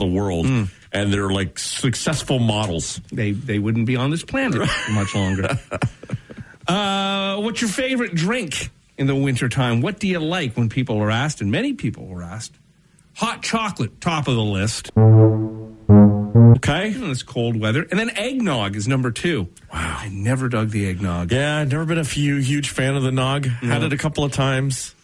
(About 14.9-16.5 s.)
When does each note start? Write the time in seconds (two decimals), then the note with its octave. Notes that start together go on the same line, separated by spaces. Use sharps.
14.96 A2
15.89 G#2
16.35 A#2